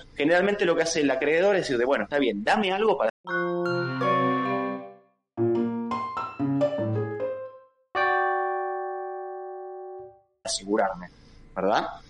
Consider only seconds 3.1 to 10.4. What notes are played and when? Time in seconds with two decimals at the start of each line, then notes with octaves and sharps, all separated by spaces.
3.27 F3 A#5 C#6 F#6
3.66 C3 C4 F6
4.01 F#3 B4 D5 C#6 D6
4.45 G3 F5
5.37 A#2
5.55 A#3
5.91 C6
6.17 E6
6.39 C#3
6.61 D5
6.78 A2
6.95 G#4
7.20 C5
7.95 F#4 D5 G5